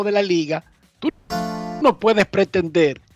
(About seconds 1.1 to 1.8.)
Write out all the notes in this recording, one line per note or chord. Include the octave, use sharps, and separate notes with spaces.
F3 A3 D4 F4 B4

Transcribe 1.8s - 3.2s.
no puedes pretender